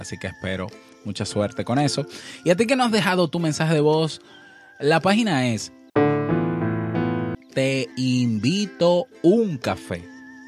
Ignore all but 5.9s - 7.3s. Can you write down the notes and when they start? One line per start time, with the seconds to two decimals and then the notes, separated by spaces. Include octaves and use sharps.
5.96 A2 D3
6.29 E3 B3 F4
6.61 A2
6.94 E3 B3 F4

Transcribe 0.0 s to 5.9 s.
Así que espero mucha suerte con eso. Y a ti que nos has dejado tu mensaje de voz, la página es